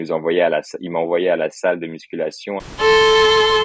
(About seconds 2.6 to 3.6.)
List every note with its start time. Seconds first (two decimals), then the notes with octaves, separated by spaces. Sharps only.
2.80 A4 C6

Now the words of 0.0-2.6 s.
nous envoyait à la, il m'envoyait à la salle de musculation